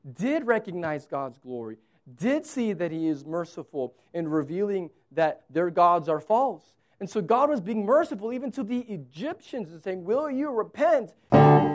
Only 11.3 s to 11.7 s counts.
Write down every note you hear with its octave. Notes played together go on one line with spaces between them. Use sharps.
D2 D3 G3